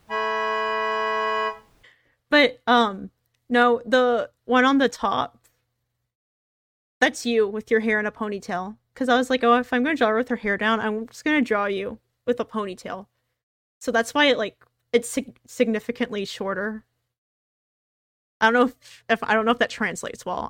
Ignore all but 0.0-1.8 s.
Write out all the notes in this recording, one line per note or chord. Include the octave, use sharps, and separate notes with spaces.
A3 G#5 B5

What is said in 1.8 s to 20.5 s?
but um, no, the one on the top. That's you with your hair in a ponytail. Because I was like, oh, if I'm gonna draw her with her hair down, I'm just gonna draw you with a ponytail. So that's why it like it's sig- significantly shorter. I don't know if, if I don't know if that translates well.